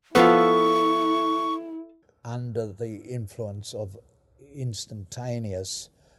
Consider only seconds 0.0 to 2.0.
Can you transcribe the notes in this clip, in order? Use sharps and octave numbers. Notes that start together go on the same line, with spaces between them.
F3 B3 E4 A4 B4 F5 C#6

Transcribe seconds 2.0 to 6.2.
under the influence of instantaneous